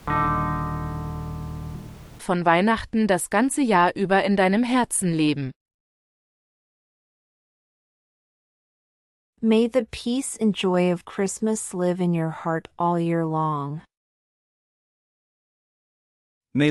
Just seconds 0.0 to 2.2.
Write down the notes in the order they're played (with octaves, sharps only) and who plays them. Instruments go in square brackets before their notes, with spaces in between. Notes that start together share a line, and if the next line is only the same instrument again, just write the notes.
[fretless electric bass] D#1 [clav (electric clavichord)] D3 D#4